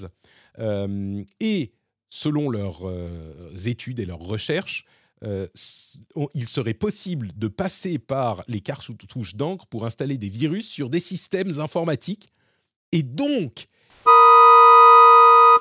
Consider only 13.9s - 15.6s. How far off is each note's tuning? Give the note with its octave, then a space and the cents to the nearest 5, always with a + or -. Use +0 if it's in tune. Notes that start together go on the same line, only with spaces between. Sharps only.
A#4 +0 B5 +0 D#6 +0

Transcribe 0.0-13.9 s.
Euh, euh, et selon leurs études et leurs recherches, il serait possible de passer par les cartouches d'encre pour installer des virus sur des systèmes informatiques. Et donc,